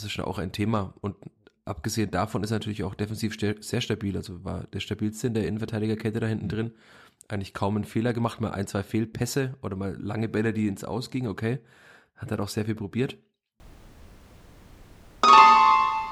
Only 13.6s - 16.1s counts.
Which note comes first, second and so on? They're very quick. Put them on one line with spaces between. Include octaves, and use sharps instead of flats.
D#6 C#6 A5 C6